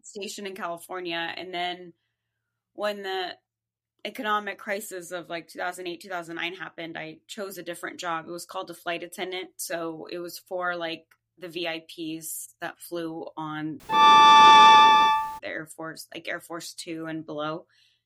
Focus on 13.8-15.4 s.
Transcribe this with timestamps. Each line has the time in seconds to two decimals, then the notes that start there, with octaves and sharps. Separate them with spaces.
13.93 A5 D6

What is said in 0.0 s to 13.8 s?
stationed in California and then when the economic crisis of like 2008 2009 happened, I chose a different job. It was called a flight attendant, so it was for like the VIPs that flew on